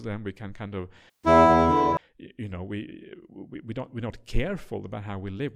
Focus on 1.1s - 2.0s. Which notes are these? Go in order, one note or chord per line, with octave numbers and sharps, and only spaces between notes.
E2 E4
E2
D3